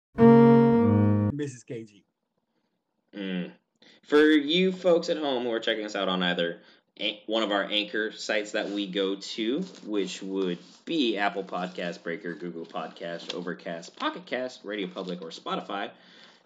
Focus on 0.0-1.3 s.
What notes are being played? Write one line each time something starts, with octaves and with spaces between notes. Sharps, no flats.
C#3 A#3
G#2